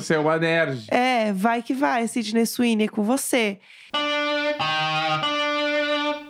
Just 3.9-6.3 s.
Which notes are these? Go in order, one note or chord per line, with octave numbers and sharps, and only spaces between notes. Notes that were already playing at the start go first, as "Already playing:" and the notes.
D4
D#3
D4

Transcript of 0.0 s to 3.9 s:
Você é uma nerd. É, vai que vai, Sidney Sweeney é com você.